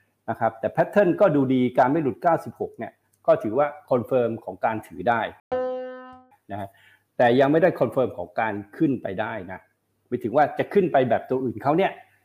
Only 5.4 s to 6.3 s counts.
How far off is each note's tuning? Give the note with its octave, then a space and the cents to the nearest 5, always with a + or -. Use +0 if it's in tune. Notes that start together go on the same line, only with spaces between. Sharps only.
C4 -45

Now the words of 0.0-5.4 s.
นะครับแต่ pattern ก็ดูดีการไม่หลุด 96 เนี่ย ก็ถือว่า confirm ของการถือได้